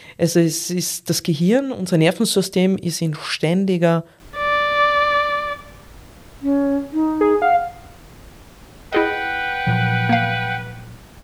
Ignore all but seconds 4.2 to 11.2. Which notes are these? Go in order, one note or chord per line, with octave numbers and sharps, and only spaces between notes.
D5
C#4
D#4
G#4
F5 F#5
E4 G#4 B4 D#5 F#5 G5
A#2 F3 F#3
A#3 F5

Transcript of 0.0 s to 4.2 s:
Also es ist das Gehirn, unser Nervensystem ist in ständiger